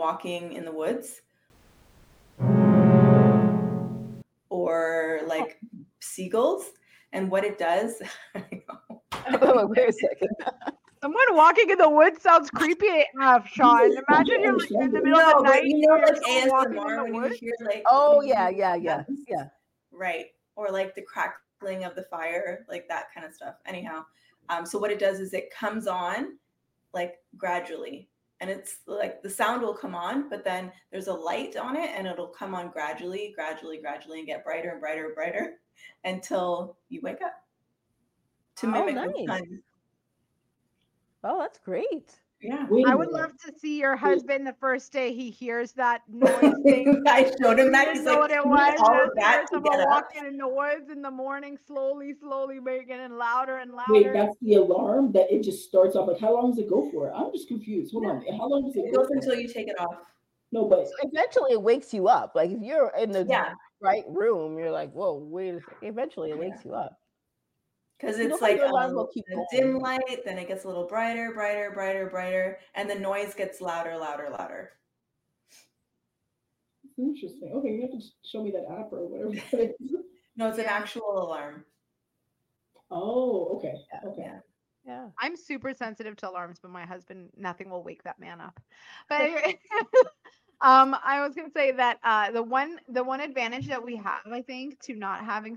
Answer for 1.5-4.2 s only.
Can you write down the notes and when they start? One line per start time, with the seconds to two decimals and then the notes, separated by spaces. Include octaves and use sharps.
2.42 A2 C3 F3 F#3 G#3 A3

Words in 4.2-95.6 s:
or like seagulls. And what it does, wait a second. Someone walking in the woods sounds creepy enough, Sean. Imagine you're like, in the middle no, of the night. You know, like ASMR when you hear like oh yeah, yeah, yeah, yeah. Right. Or like the crackling of the fire, like that kind of stuff. Anyhow, um, so what it does is it comes on like gradually and it's like the sound will come on, but then there's a light on it and it'll come on gradually, gradually, gradually, and get brighter and brighter and brighter until you wake up to Oh, mimic nice. the sun. Oh, that's great. Yeah. I would love to see your husband the first day he hears that noise thing. I showed him that. didn't He's know like, what it was. need all of that heard to someone get up." walking in the woods in the morning, slowly, slowly making it louder and louder. Wait, that's the alarm that it just starts off. Like, how long does it go for? I'm just confused. Hold on. How long does it It go goes for? until you take it off. No, but So eventually it wakes you up. Like if you're in the Yeah. right room, you're like, whoa, wait a second. Eventually it wakes you up. Because it's like like a, alarm will keep a dim light, then it gets a little brighter, brighter, brighter, brighter, and the noise gets louder, louder, louder. interesting. Okay, you have to show me that app or whatever. No, it's an actual alarm. oh, okay. Yeah, Okay. yeah. Yeah. I'm super sensitive to alarms, but my husband, nothing will wake that man up. But anyway, um, I was gonna say that uh, the one the one advantage that we have, I think, to not having